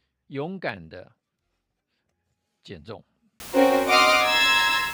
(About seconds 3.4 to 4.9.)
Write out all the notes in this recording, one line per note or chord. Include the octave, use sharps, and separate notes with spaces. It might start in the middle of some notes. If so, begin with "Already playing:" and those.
C4 C#4 F#4 A#4 C5
D#5 F#5 C6 D6 D#6 F6
A#5 C6 E6 G#6 A6